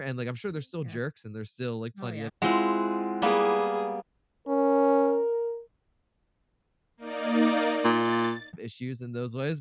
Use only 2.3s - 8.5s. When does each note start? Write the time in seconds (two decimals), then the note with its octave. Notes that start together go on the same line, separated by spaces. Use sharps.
2.42 G#3 C4 E4 F4 F#5
3.22 G3 A#3 B3 G#4
4.48 C#4 A#4
6.97 A#3 D#4 D5
7.85 A#2 A6